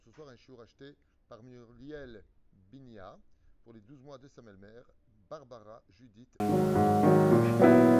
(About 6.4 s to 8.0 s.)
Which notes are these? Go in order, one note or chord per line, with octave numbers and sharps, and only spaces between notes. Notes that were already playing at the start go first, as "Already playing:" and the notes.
Already playing: G#2
D#3 F#3
G#2
D#3 F#3
A#2
F#3 B3 E4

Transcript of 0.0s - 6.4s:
ce soir un shiur acheté par Muriel Binia pour les 12 mois de sa belle-mère, Barbara Judith